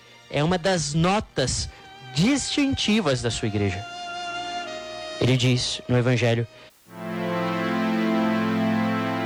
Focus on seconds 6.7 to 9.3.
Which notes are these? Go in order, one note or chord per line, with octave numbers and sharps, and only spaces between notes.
A2 F3 A3 C4 E4